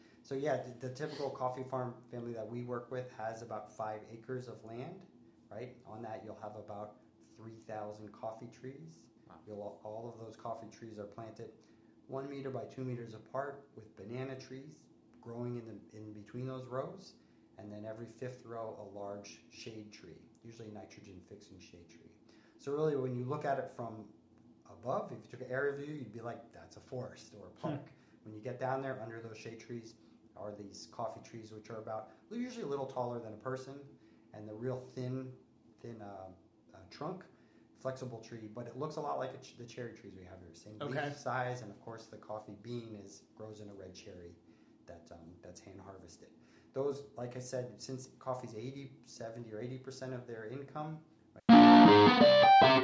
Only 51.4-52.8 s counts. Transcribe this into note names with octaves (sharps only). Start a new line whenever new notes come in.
A#3 D4
D#4 G#4
B3
C2 D5
G5
G4 E5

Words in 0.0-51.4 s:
so yeah, the, the typical coffee farm family that we work with has about five acres of land, right? On that, you'll have about 3,000 coffee trees. Wow. You'll, all of those coffee trees are planted one meter by two meters apart with banana trees growing in, the, in between those rows and then every fifth row a large shade tree, usually nitrogen fixing shade tree. So really, when you look at it from above, if you took an aerial view, you'd be like, that's a forest or a park. When you get down there, under those shade trees are these coffee trees, which are about usually a little taller than a person, and the real thin, thin uh, uh, trunk, flexible tree, but it looks a lot like a ch- the cherry trees we have here. Same Okay. leaf size, and of course the coffee bean is grows in a red cherry that um, that's hand harvested. Those, like I said, since coffee's 80, 70 or 80% of their income,